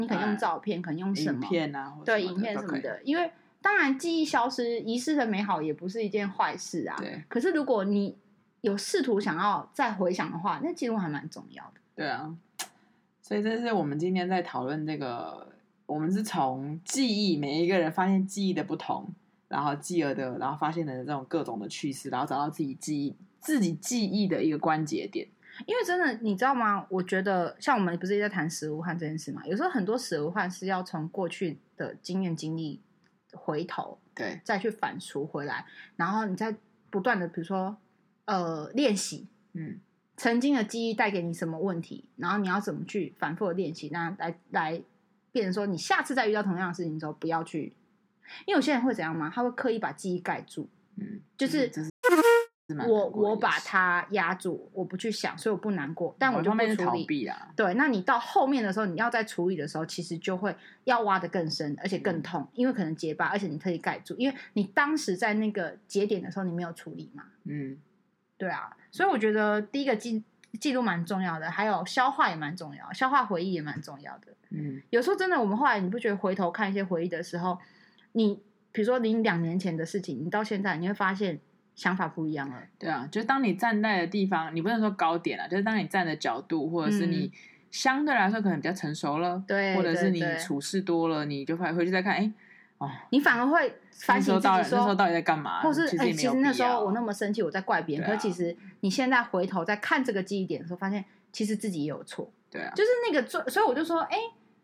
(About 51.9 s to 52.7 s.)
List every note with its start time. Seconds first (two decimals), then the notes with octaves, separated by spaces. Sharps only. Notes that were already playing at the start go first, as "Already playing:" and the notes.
52.04 B4
52.10 F4
52.16 D#4
52.23 A#4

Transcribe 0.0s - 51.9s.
你可能用照片，可能用什么？影片啊，对，影片什么的。因为当然，记忆消失、遗失的美好也不是一件坏事啊。对。可是如果你有试图想要再回想的话，那记录还蛮重要的。对啊。所以这是我们今天在讨论这个，我们是从记忆，每一个人发现记忆的不同，然后继而的，然后发现的这种各种的趣事，然后找到自己记忆、自己记忆的一个关节点。因为真的，你知道吗？我觉得像我们不是一直在谈死无憾这件事嘛？有时候很多死无憾是要从过去的经验经历回头，对，再去反刍回来，然后你再不断的，比如说呃练习，嗯，曾经的记忆带给你什么问题，然后你要怎么去反复的练习，那来来变成说你下次再遇到同样的事情的时候，不要去，因为有些人会怎样吗？他会刻意把记忆盖住。嗯，就是